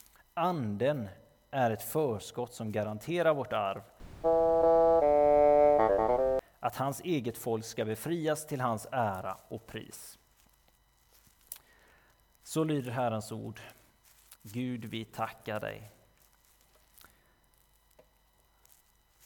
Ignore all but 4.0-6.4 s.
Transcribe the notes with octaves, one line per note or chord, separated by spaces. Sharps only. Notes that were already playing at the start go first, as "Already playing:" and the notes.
E3
E3
D3
A2
G2
A2
B2
C3